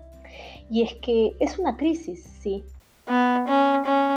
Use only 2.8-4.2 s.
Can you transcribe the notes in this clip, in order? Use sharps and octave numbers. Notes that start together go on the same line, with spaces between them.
B3
C#4
C#4